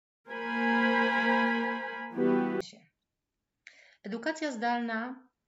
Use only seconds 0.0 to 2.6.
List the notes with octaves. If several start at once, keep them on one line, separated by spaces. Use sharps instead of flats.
A#3 A#4 C5 G#5 B5
E3 G3 B3 F#4 G4 B4